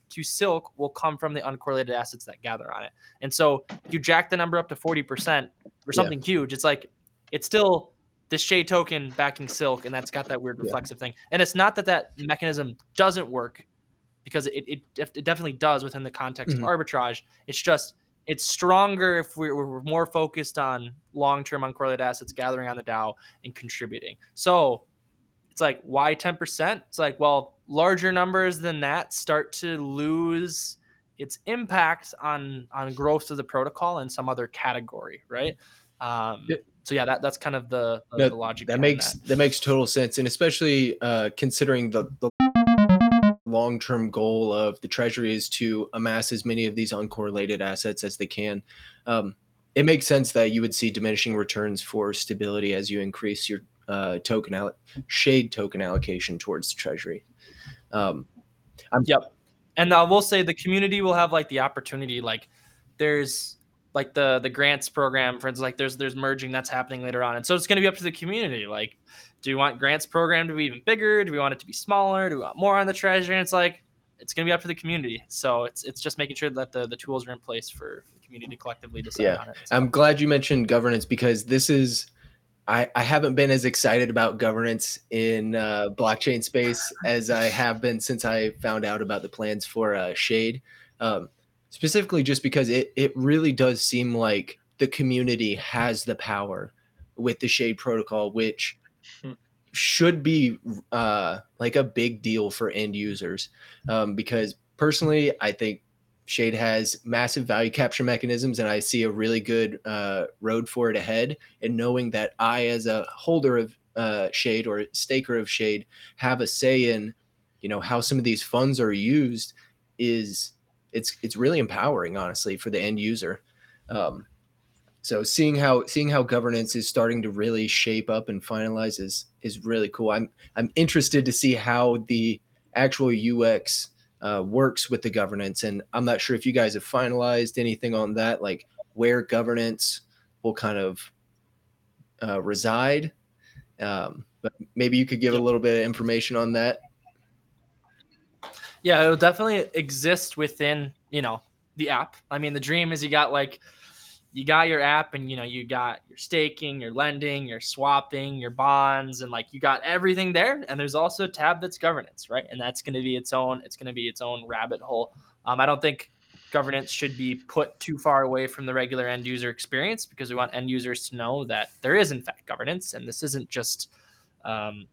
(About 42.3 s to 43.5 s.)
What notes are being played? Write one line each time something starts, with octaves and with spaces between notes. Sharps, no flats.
C4
A#3
A#3
G#3
F#3
A#3
A#3
G#3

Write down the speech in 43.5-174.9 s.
long term goal of the treasury is to amass as many of these uncorrelated assets as they can. Um, it makes sense that you would see diminishing returns for stability as you increase your uh, token alloc- shade token allocation towards the treasury. Um, I'm- yep. And I will say the community will have like the opportunity, like there's like the the grants program, for instance, like there's there's merging that's happening later on, and so it's going to be up to the community. Like, do we want grants program to be even bigger? Do we want it to be smaller? Do we want more on the treasury? And it's like it's going to be up to the community. So it's it's just making sure that the the tools are in place for the community to collectively decide yeah. on it. So. I'm glad you mentioned governance because this is I, I haven't been as excited about governance in uh, blockchain space as I have been since I found out about the plans for uh, Shade. Um, specifically, just because it it really does seem like the community has the power with the Shade protocol, which hmm. should be uh, like a big deal for end users. Um, because personally, I think Shade has massive value capture mechanisms, and I see a really good uh, road for it ahead. And knowing that I, as a holder of uh, Shade or staker of Shade, have a say in, you know, how some of these funds are used, is it's it's really empowering, honestly, for the end user. Um, so seeing how seeing how governance is starting to really shape up and finalize is is really cool. I'm I'm interested to see how the actual UX uh, works with the governance. And I'm not sure if you guys have finalized anything on that, like where governance will kind of uh, reside. Um, but maybe you could give a little bit of information on that. Yeah, it'll definitely exist within, you know, the app. I mean, the dream is you got like you got your app and you know you got your staking your lending your swapping your bonds and like you got everything there. And there's also a tab that's governance right? And that's going to be its own it's going to be its own rabbit hole. Um, i don't think governance should be put too far away from the regular end user experience because we want end users to know that there is in fact governance. And this isn't just um,